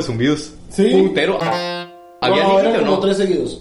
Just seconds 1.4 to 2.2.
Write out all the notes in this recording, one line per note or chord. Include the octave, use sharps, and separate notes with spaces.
E3
A2
F3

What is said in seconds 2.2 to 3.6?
¿Había No, límite o no? tres seguidos.